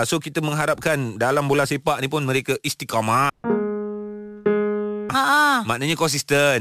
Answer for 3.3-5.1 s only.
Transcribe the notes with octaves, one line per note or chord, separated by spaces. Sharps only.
A#3
G#3
G#3